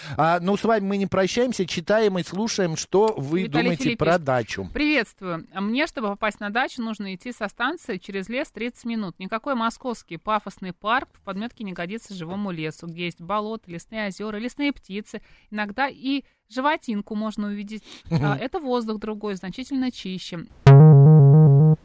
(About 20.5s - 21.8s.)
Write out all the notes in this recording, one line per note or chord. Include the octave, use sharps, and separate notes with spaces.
C#3
D#3
C#3
D#3
C#3
D#3
C#3
D#3